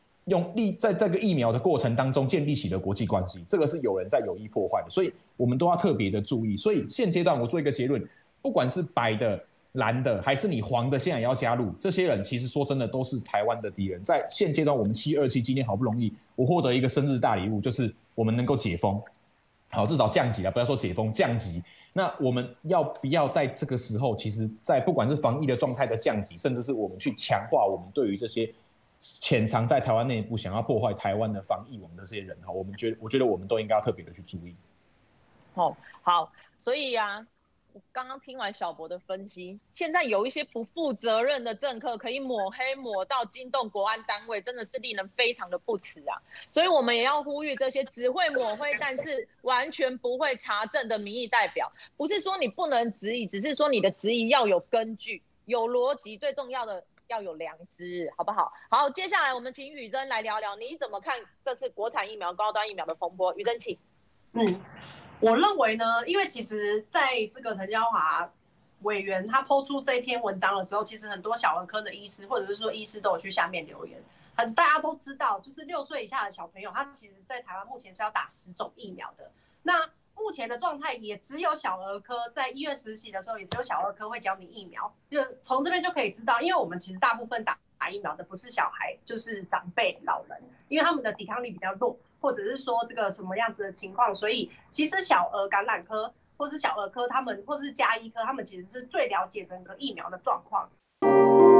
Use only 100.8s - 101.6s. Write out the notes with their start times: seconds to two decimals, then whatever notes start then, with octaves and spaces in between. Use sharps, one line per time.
101.02 C#3 G3 A#3 G4
101.39 F4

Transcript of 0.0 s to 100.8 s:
用立在这个疫苗的过程当中建立起的国际关系，这个是有人在有意破坏的，所以我们都要特别的注意。所以现阶段我做一个结论，不管是白的、蓝的，还是你黄的，现在也要加入，这些人其实说真的都是台湾的敌人。在现阶段，我们七二七今天好不容易我获得一个生日大礼物，就是我们能够解封。好，至少降级了，不要说解封，降级。那我们要不要在这个时候，其实，在不管是防疫的状态的降级，甚至是我们去强化我们对于这些潜藏在台湾内部想要破坏台湾的防疫网的这些人，哈，我们觉得，我觉得我们都应该要特别的去注意。哦，好，所以呀。刚刚听完小博的分析，现在有一些不负责任的政客可以抹黑抹到惊动国安单位，真的是令人非常的不齿啊！所以我们也要呼吁这些只会抹黑，但是完全不会查证的民意代表，不是说你不能质疑，只是说你的质疑要有根据、有逻辑，最重要的要有良知，好不好？好，接下来我们请宇珍来聊聊，你怎么看这次国产疫苗、高端疫苗的风波？宇珍，请。嗯。我认为呢，因为其实在这个陈椒华委员他抛出这篇文章了之后，其实很多小儿科的医师或者是说医师都有去下面留言，很大家都知道，就是六岁以下的小朋友，他其实在台湾目前是要打十种疫苗的。那目前的状态也只有小儿科，在医院实习的时候，也只有小儿科会教你疫苗。就从这边就可以知道，因为我们其实大部分打打疫苗的不是小孩，就是长辈、老人，因为他们的抵抗力比较弱，或者是说这个什么样子的情况，所以其实小儿感染科或是小儿科，他们或是家医科，他们其实是最了解整个疫苗的状况。